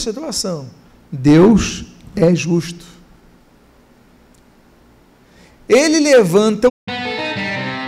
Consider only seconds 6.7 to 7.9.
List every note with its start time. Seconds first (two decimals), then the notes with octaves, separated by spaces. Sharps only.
6.88 B3
7.05 A4
7.18 D#4
7.36 G3
7.56 C3